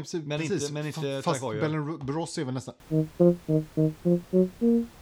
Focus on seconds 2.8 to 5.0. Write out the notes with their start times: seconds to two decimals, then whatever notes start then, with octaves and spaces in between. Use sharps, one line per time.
2.92 D#3
3.20 F3
3.49 D#3
3.77 D#3
4.05 F3
4.33 F#3
4.62 A#3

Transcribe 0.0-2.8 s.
precis. Men inte- men inte Fast Tag Heuer. Bell Ross är väl nästan